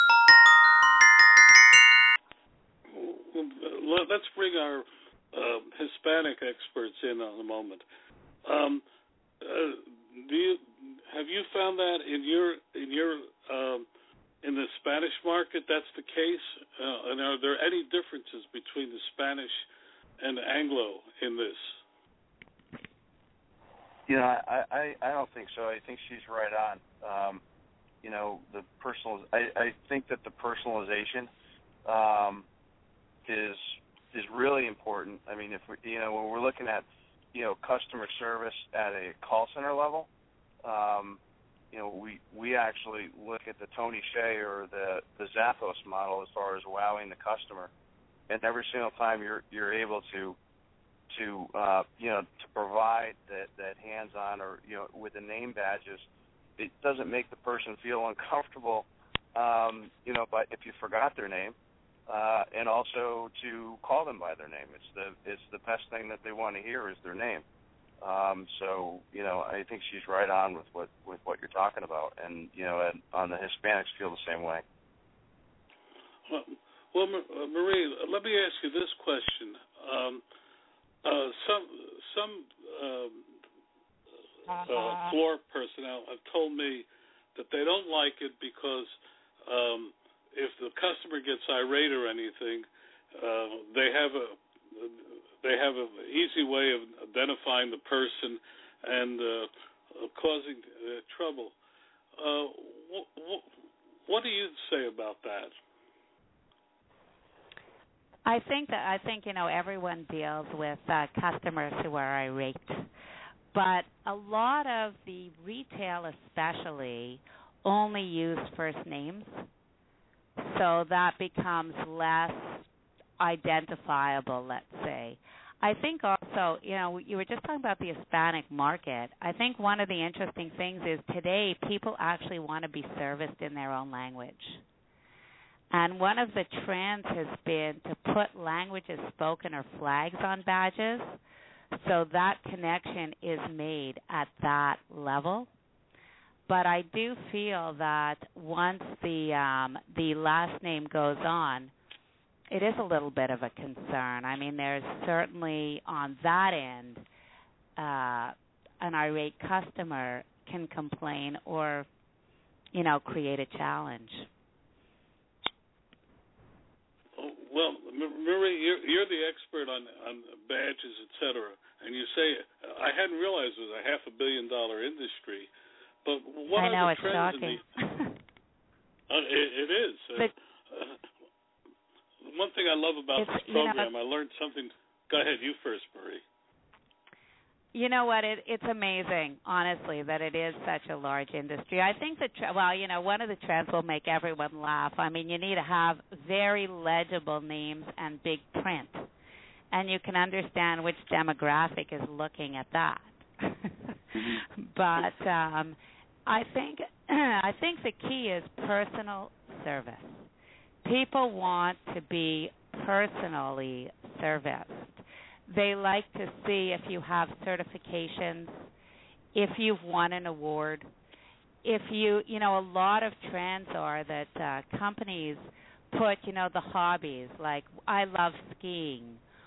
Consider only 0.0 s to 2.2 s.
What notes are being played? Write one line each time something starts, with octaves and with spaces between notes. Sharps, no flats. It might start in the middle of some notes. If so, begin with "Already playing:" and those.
Already playing: F6
A#5
C6 A#6
D#6
F#6
C6
C6 A6 C7
D#6 A#6
F#6 A6 C7
C7
C6 A#6 C#7
F#6 C#7 F7
F#6